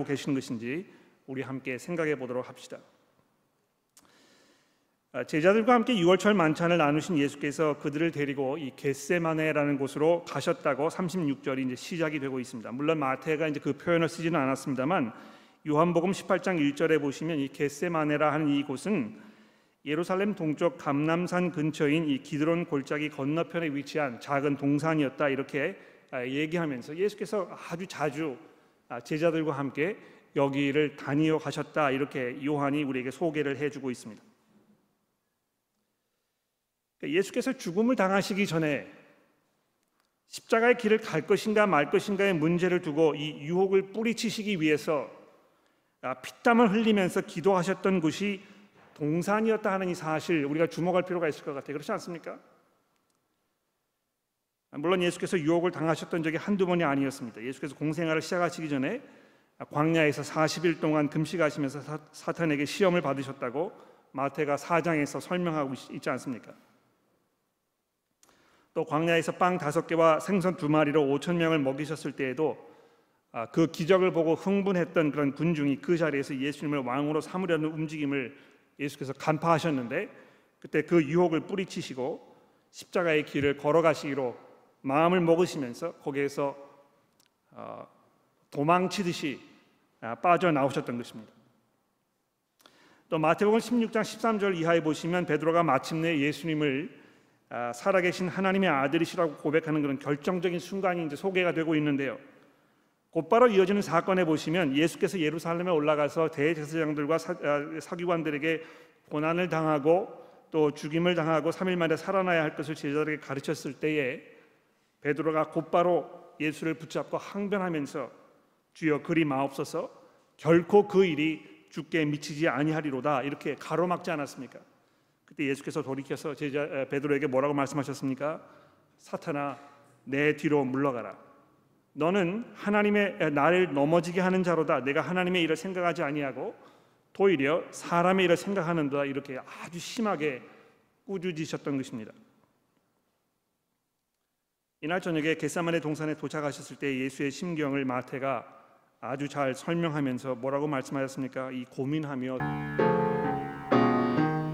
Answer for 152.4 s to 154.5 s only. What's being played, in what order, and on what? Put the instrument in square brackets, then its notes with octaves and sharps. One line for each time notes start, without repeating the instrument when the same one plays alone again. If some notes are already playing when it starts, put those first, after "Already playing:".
Already playing: [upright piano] D2
C#3 F3 A3 C#4
C#2
B2 G#3 C#4 F4
D#3